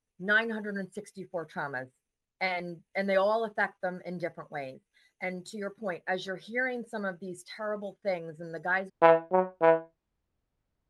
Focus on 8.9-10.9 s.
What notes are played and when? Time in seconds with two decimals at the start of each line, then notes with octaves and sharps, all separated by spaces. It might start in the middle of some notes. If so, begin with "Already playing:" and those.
9.02 E3
9.32 F#3
9.62 E3